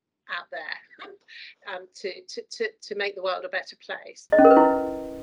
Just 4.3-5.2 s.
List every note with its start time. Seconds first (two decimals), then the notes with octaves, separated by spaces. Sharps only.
4.32 D#5
4.39 C#4
4.45 A#4
4.51 B4
4.57 E4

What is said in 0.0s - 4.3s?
out there um, to, to, to, to make the world a better place.